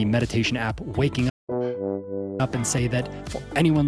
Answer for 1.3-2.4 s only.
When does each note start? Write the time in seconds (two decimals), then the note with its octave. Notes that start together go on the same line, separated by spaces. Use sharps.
1.49 B2 B4
1.77 G2
2.06 G2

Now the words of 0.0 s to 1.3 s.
meditation app Waking